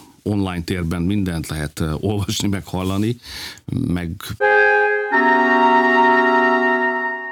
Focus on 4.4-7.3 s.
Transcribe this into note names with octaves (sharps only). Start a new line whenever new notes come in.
G#4 C5 G5 G#5
B3 C#4 F#4 G4 E5 A#5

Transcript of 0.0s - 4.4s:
online térben mindent lehet olvasni, meg hallani, meg,